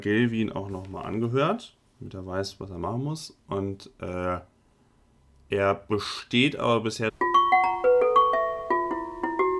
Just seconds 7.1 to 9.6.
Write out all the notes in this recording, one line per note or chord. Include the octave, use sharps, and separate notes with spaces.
F4
C#6
F#5
A#5
B4
A4
C#6
E5
F4
E4
E4
F#4